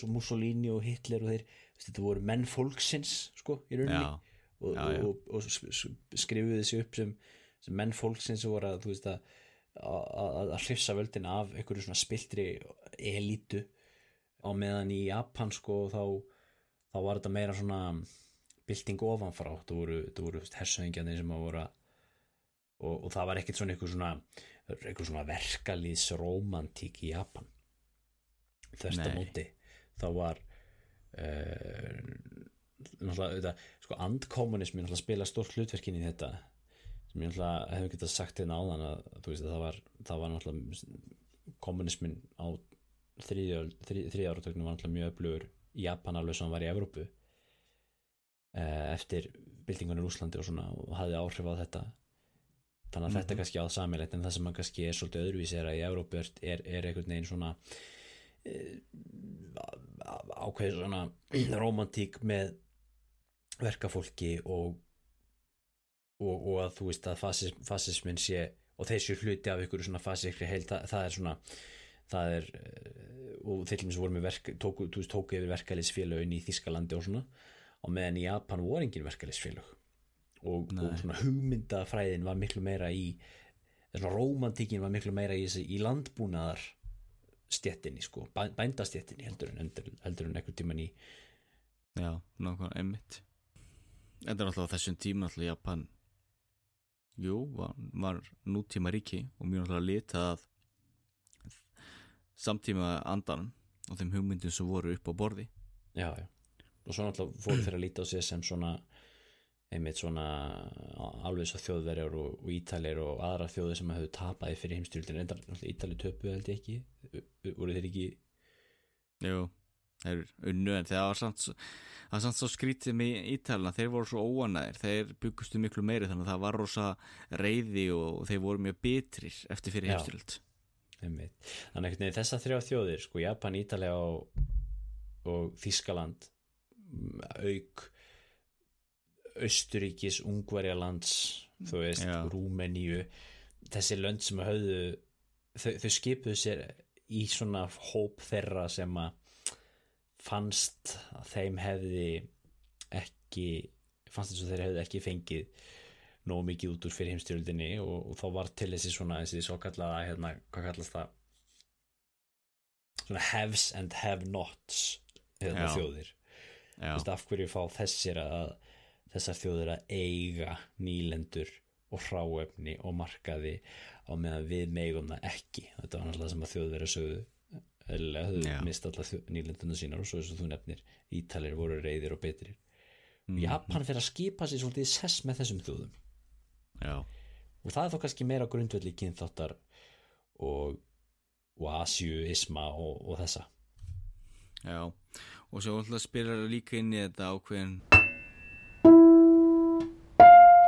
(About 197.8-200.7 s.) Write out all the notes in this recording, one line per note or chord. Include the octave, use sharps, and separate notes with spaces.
E7
E4
F5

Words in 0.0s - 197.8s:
svo Mussolini og Hitler og þeir. Þetta voru menn fólksins sko í rauninni. Já, og, já, já. og, og, og skrifuðu þessi upp sem, sem menn fólksins sem voru að þú veist að að hrifsa völdin af einhverju svona spiltri elítu á meðan í Japan sko þá, þá var þetta meira svona bylting ofanfrá. Þetta voru, voru hersöðingjarnir sem að voru að og, og það var ekkert svona einhver svona svona verkalýðs romantík í Japan. Þörst á Nei. móti þá var uh, náttúrulega sko andkommunismi náttúrulega spila stórt hlutverkin í þetta. Sem ég náttúrulega hefur getað sagt hérna áðan að, þú veist, að það var, það var náttúrulega kommunismin á þriðja áratöknum var náttúrulega mjög öflugur Japan alveg sem var í Evrópu eh, eftir byltingunni í Úslandi og svona og hafði áhrif á þetta. Þannig að þetta kannski á samilegt en það sem hann kannski er svolítið öðruvísi er að í Evrópu er, er, er einhvern veginn svona eh, ákveð svona romantík með verkafólki og, og, og að þú veist að fasism, fasismin sé og þessi hluti af ykkur svona fasiskri heil það, það er svona það er eh, og þeir til voru með verk tóku, tóku yfir verkefælisfélögin í Þískalandi og svona og meðan í Japan voru engin verkefælisfélög og, og svona hugmyndafræðin var miklu meira í svona romantíkin var miklu meira í, í landbúnaðar stjettinni sko, bæ- bændastjettinni heldur en heldur, en einhvern tíman í Já, nákvæmlega einmitt. Þetta er alltaf þessum tíma alltaf Japan. Jú, var, var nútíma ríki og mjög alltaf litað að samtíma andan og þeim hugmyndum sem voru upp á borði. Já, já. og svo náttúrulega fóru þeir að líta á sig sem svona einmitt svona alveg svo þjóðverjar og, og ítalir og aðra þjóðir sem hefur tapaði fyrir heimstyrildin náttúrulega ítalir töpu held ég ekki. Voru þeir ekki Jú, þeir unnu en það var samt, svo- það var samt svo skrítið með ítalina, þeir voru svo óanæðir þeir byggustu miklu meiri þannig að það var rosa reyði og þeir voru mjög bitrir eftir fyrir Já. Þannig veginn þessar þrjá þjóðir sko Japan, Ítalja og, og Þískaland auk Östuríkis, Ungverjalands þú veist, Já. Rúmeníu þessi lönd sem höfðu þau, þau skipuðu sér í svona hóp þeirra sem að fannst að þeim hefði ekki fannst þess að þeir hefði ekki fengið nógu mikið út úr fyrir heimstyrjöldinni og, og þá var til þessi svona þessi svo kallaða, hérna, hvað kallast það? Svona haves and have nots hérna, þjóðir. Veist, af hverju fá þessir að þessar þjóðir að eiga nýlendur og hráefni og markaði á meðan við megum það ekki? Þetta var náttúrulega sem að þjóðverið sögðu. Eða Já. mist alla nýlenduna sínar og svo eins og þú nefnir Ítalir voru reyðir og betrir. Japan fyrir að skipa sér svolítið sess með þessum þjóðum já, og það er þá kannski meira grundvelli kynþáttar og, og asjuisma og, og þessa. Já, og svo alltaf spyrir líka inn í þetta ákveðin